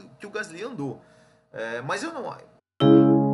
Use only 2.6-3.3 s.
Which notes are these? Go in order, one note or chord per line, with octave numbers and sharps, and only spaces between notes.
C#3 G#3 C#4 E4 G#4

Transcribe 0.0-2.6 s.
que o Gasly andou. É, mas eu não.